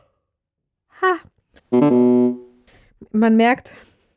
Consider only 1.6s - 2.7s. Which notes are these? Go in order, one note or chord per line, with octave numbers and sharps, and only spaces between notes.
B2
D3
B2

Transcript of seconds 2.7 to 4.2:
Man merkt,